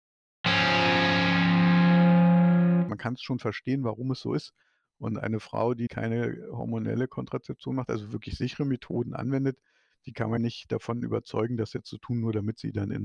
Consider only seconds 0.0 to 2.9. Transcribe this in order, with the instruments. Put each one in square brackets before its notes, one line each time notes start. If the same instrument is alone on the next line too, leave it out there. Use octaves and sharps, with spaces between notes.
[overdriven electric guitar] F3 C#4